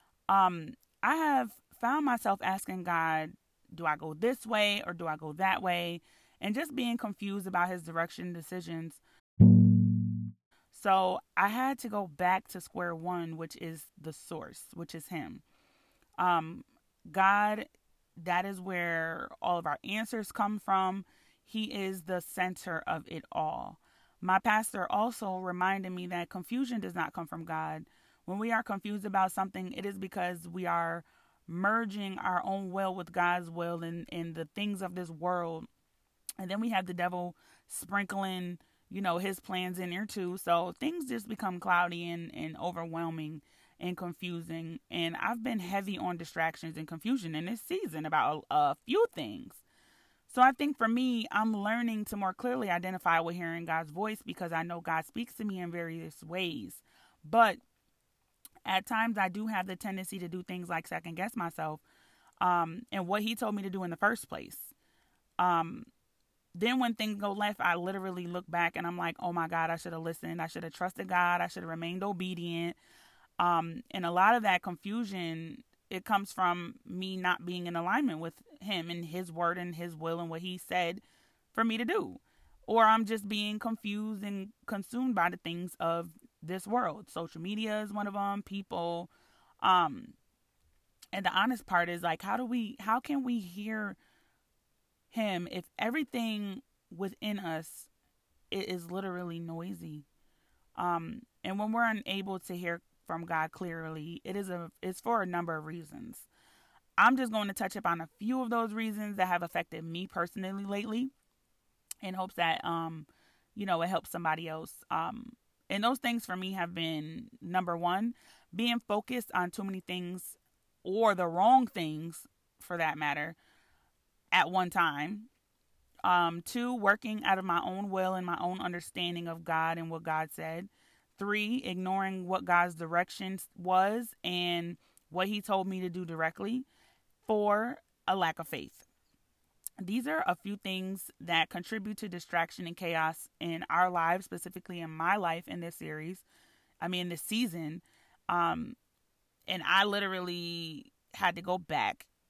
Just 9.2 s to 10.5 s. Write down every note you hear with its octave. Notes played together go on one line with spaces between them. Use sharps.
A2 F#3 A#3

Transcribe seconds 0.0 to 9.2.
Um, I have found myself asking God, do I go this way or do I go that way? And just being confused about his direction decisions.